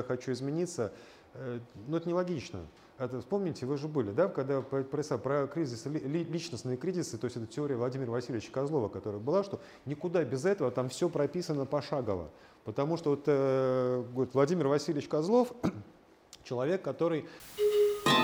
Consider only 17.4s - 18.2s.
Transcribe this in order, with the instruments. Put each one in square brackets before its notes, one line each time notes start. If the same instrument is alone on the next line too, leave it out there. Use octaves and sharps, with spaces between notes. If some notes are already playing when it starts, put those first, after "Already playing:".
[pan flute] G#4
G#4
[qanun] D#5 E5 A5 [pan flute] C6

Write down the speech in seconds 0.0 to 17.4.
хочу измениться, э, ну это нелогично. Это, вспомните, вы же были, да, когда про, про, про кризис, ли, личностные кризисы, то есть это теория Владимира Васильевича Козлова, которая была, что никуда без этого, там все прописано пошагово. Потому что вот, э, Владимир Васильевич Козлов, человек, который